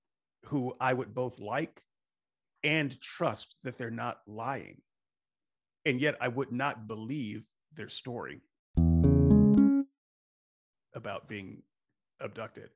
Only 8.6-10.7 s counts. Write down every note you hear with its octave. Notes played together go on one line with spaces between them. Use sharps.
E2
C#3
G#3
C#4